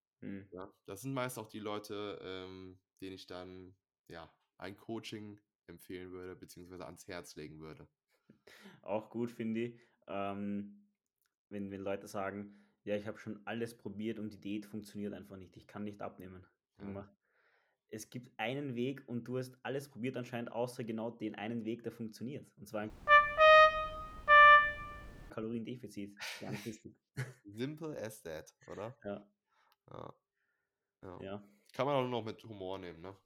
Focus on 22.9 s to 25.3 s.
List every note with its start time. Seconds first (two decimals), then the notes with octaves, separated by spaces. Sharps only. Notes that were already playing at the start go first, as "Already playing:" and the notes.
23.09 D5
23.39 D#5
24.29 D5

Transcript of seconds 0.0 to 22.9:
Mhm. Ja, das sind meist auch die Leute, ähm, denen ich dann, ja, ein Coaching empfehlen würde, beziehungsweise ans Herz legen würde. Auch gut finde ich, ähm, wenn wenn Leute sagen: „Ja, ich habe schon alles probiert und die Diät funktioniert einfach nicht. Ich kann nicht abnehmen.“ Sage Ja. Es gibt einen Weg und du hast alles probiert anscheinend, außer genau den einen Weg, der funktioniert, und zwar ein.